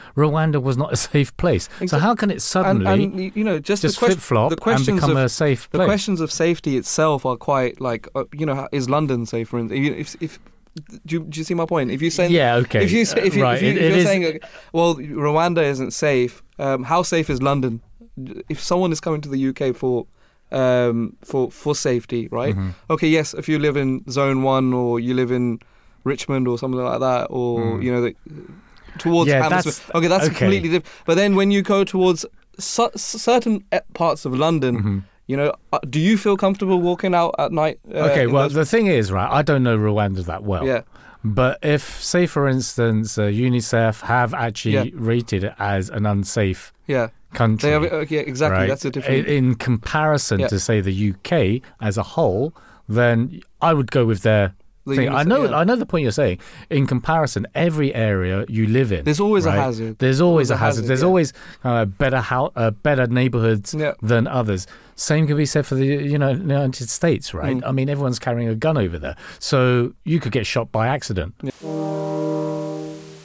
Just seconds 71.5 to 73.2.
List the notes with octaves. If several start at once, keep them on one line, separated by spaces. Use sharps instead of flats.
D#3 G3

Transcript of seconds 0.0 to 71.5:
Rwanda was not a safe place. So how can it suddenly and y- you know, just, just the, flip flop and questions become of a safe place? the questions of safety itself are quite like uh, you know, is London safe? For instance, if, if do you, do you see my point? If you say yeah, okay. If you say, if, you, right. if, you, if it you're is- saying, uh, well, Rwanda isn't safe, um, how safe is London? If someone is coming to the UK for um, for for safety, right? Mhm. Okay, yes, if you live in Zone One or you live in Richmond or something like that, or Mm. you know, the, towards Yeah, Hammersmith. that's- okay, that's okay. completely different. But then when you go towards cer- certain parts of London, Mhm. you know, uh, do you feel comfortable walking out at night? Uh, Okay, well, those- the thing is, right, I don't know Rwanda that well. yeah, But if, say, for instance, uh, UNICEF have actually Yeah. rated it as an unsafe yeah, country, have, uh, yeah, exactly. right, That's a different. in, in comparison Yeah. to, say, the UK as a whole, then I would go with their thing. I know, yeah. I know the point you're saying. In comparison, every area you live in, There's always right, a hazard. There's always There's a hazard. hazard, There's yeah. always uh, better how uh, better neighborhoods than others. Same can be said for the you know United States, right? Mm. I mean, everyone's carrying a gun over there, so you could get shot by accident